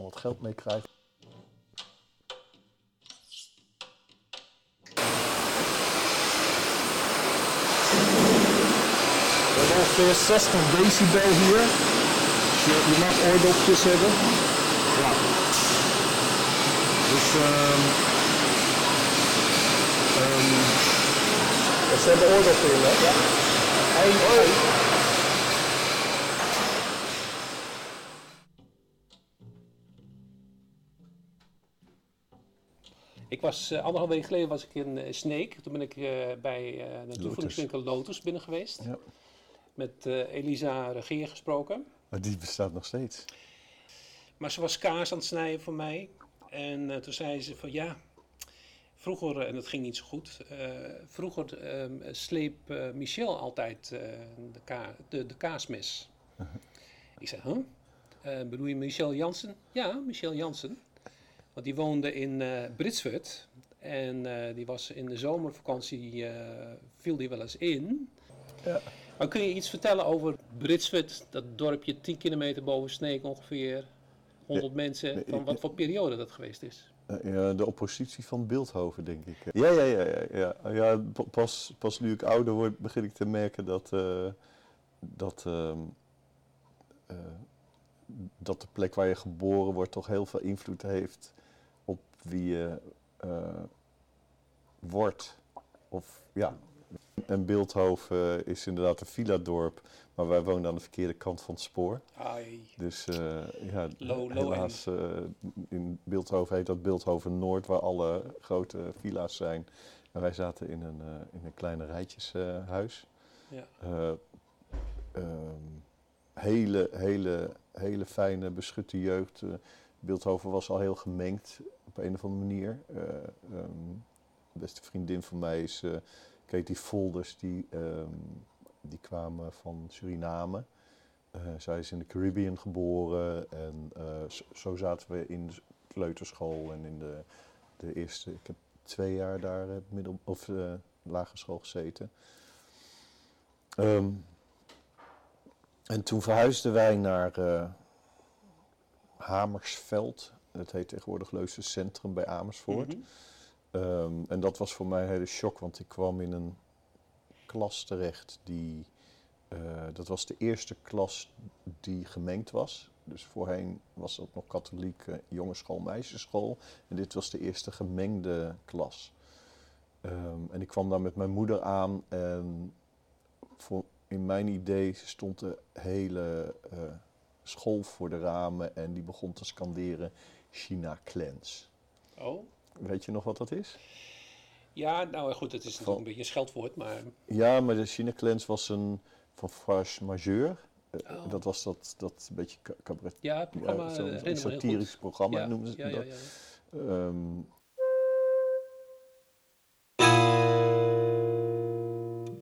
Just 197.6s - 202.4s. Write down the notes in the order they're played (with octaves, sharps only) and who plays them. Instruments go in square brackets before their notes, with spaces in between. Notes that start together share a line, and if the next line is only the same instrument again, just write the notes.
[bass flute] C5
[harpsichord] A#2 E4 E5 F#5 G#5 D#6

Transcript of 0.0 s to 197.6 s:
wat geld meekrijgt? We hebben ongeveer 60 decibel hier. Dus je, je mag oordopjes hebben. Ja. Dus ehm ehm ja, ze hebben oordoppen in, hè? Ja. Hey, hoi. Ik was uh, anderhalf week geleden was ik in uh, Sneek. Toen ben ik uh, bij uh, de toevoegingswinkel Lotus binnen geweest. Ja. Met Elisa Regeer gesproken. Maar die bestaat nog steeds. Maar ze was kaas aan het snijden voor mij. En toen zei ze van ja, vroeger, en dat ging niet zo goed, vroeger ehm, sleep Michel altijd de, ka de, de kaasmes. ik zei, huh? bedoel je Michel Jansen? Ja, Michel Jansen. Want die woonde in Britsford. En die was in de zomervakantie, viel die wel eens in. Ja. Maar kun je iets vertellen over Britsford, dat dorpje 10 kilometer boven Sneek ongeveer, 100 ja, mensen, nee, van wat voor periode dat geweest is? Ja, de oppositie van Beeldhoven, denk ik. Ja, ja, ja. ja, ja. ja pas, pas nu ik ouder word, begin ik te merken dat, dat ehm, dat de plek waar je geboren wordt toch heel veel invloed heeft op wie je wordt. Of ja. En Beeldhoven is inderdaad een villa-dorp, maar wij woonden aan de verkeerde kant van het spoor. Ai. Dus uh, ja, low, low helaas uh, in Beeldhoven heet dat Beeldhoven Noord, waar alle grote villa's zijn. En wij zaten in een, in een kleine rijtjeshuis. ja. Um, hele, hele, hele fijne, beschutte jeugd. Uh, Beeldhoven was al heel gemengd op een of andere manier. Uh, um, de beste vriendin van mij is uh, Katie Folders, die, um, die kwamen van Suriname. zij is in de Caribbean geboren en zo, zo, zaten we in de kleuterschool en in de, de eerste, ik heb twee jaar daar middel, of lagere school gezeten. Um, en toen verhuisden wij naar uh, Hamersveld. Dat heet tegenwoordig Leusden Centrum bij Amersfoort. Mhm. Um, en dat was voor mij een hele shock, want ik kwam in een klas terecht die... Uh, dat was de eerste klas die gemengd was. Dus voorheen was dat nog katholieke jongensschool, meisjesschool. En dit was de eerste gemengde klas. Um, en ik kwam daar met mijn moeder aan en voor, in mijn idee stond de hele uh, school voor de ramen en die begon te scanderen China Cleanse. Oh? Weet je nog wat dat is? Ja, nou goed, het is natuurlijk een beetje een scheldwoord, maar... Ja, maar de China Cleanse was een van Farce Majeur. Oh. Dat was dat, dat beetje cabaret. Ja, programma. Ja, Zo'n satirisch programma ja, noemden ze ja, dat. Um,